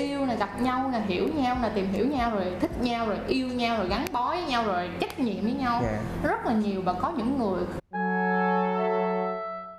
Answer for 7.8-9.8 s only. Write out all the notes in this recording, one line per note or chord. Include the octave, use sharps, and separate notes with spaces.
F#3 A4 G#5
E5